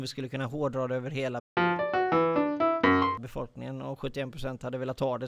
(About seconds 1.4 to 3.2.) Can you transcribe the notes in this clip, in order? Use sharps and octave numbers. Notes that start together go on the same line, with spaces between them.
F3
D5
F#4
E3
D4
E4
F#2
C6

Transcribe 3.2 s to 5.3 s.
befolkningen och 71% hade velat ta det